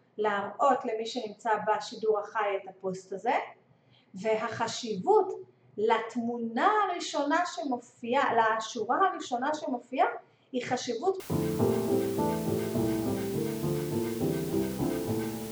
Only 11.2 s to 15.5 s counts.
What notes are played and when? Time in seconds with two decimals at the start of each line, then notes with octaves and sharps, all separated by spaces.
11.30 F2 D3 A3 E4
11.59 A#2 A3 C4 G4 A#4
11.87 A2 G3 C4
12.17 E2 E3 A3 D4
12.45 A2 F3 A3 E4 G4
12.74 C2 A#2 A3 E4 G4
13.05 A2 G3 C4 G4
13.33 D3 A3 E4 A#4
13.63 D2 D3 F3
13.91 A2 F3 A#3 F4 A4
14.20 E2 D3 G3 C4 E4
14.49 C2 C3 E3 G3
14.79 D2 D3 F3 C4 E4
15.07 A#2 A3 E4